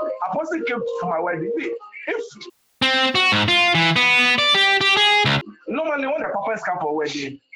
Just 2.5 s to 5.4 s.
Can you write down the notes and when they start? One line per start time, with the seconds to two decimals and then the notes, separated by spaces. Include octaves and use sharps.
2.82 C4
3.15 F#4
3.32 G#2
3.48 F4
3.75 E3
3.96 B3
4.38 D5
4.54 G4
4.81 G4
4.97 G#4
5.25 C#2